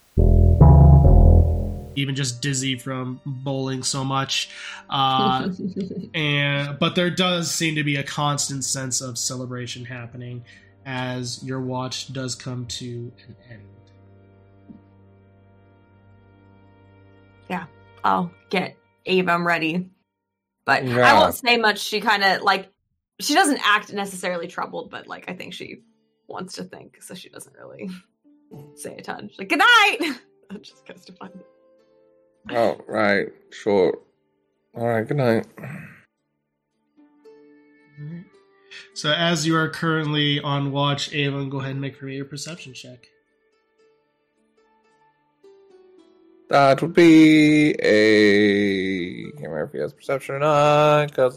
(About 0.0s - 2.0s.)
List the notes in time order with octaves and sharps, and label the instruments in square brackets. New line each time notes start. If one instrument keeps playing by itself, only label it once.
[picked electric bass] E1
D2 C#3 E3
E1